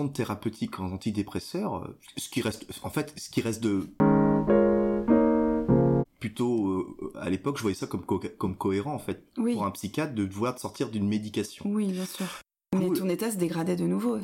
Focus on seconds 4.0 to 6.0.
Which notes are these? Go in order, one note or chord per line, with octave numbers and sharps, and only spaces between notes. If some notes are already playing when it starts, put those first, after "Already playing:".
Already playing: D#3 G#3 C#4
G#3 F4 A#4 C#5
A#3 D#4 C#5
C#3 F3 A#3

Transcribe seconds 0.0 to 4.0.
ans de thérapeutique en antidépresseur, euh, ce qui reste, en fait, ce qui reste de